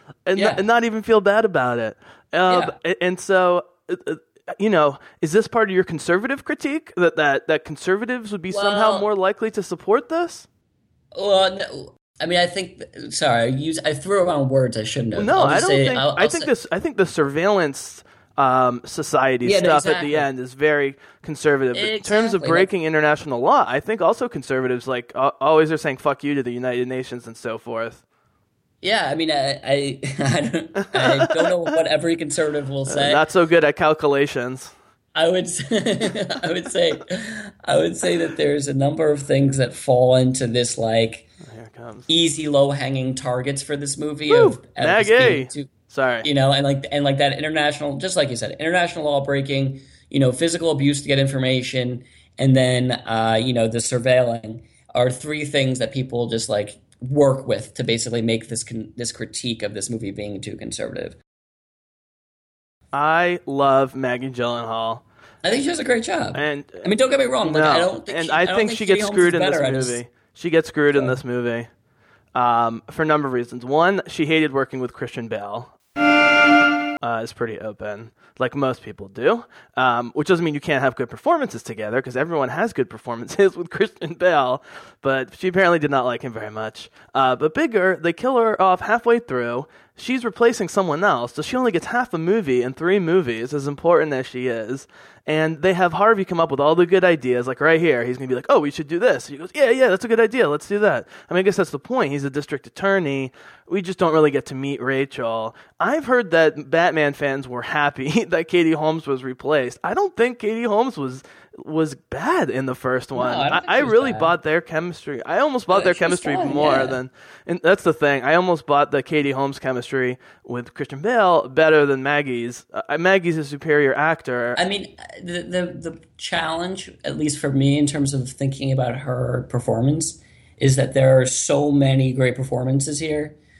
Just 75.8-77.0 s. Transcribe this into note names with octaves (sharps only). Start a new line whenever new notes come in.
D4 F5